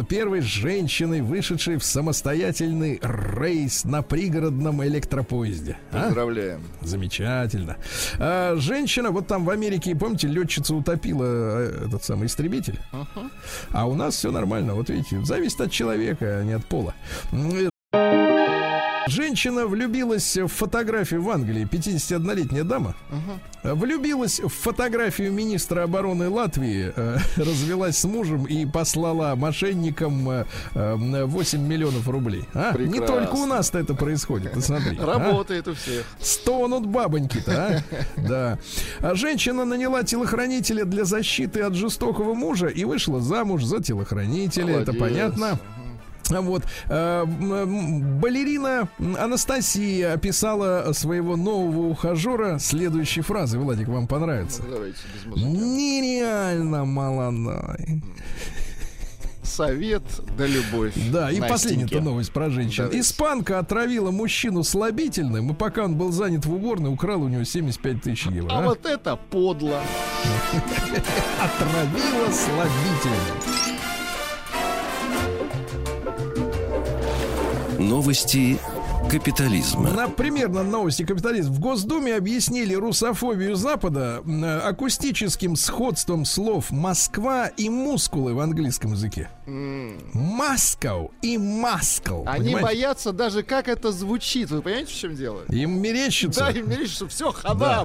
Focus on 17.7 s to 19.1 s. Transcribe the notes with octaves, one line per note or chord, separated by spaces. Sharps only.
G#3 G5 A#5
D#4
G4 G5
G#5
D#3 D#5 G5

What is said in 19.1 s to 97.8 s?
Женщина влюбилась в фотографию в Англии. 51-летняя дама. Э, Влюбилась в фотографию министра обороны Латвии, э, развелась с мужем и послала мошенникам э, э, 8 миллионов рублей. А? Не только у нас-то это происходит, ты смотри. а? Работает у всех. Стонут бабоньки-то, а? Да. А женщина наняла телохранителя для защиты от жестокого мужа и вышла замуж за телохранителя. Это Молодец. понятно. А Вот э, балерина Анастасия описала своего нового ухажера следующей фразой. Владик, вам понравится. Давайте без музыки. Нереально молодой. Совет да любовь. Да, и Настеньке. последняя новость про женщин. Давайте. Испанка отравила мужчину слабительным, и пока он был занят в уборной, украла у него 75 тысяч евро. А а? вот это подло. Отравила слабительным. Новости капитализма. На, примерно новости капитализма. В Госдуме объяснили русофобию Запада э, акустическим сходством слов «Москва» и «мускулы» в английском языке. «Москоу» и «маскл». Они понимаете? боятся даже, как это звучит. Вы понимаете, в чем дело? Им мерещится. Да, им мерещится, все, хана, Да.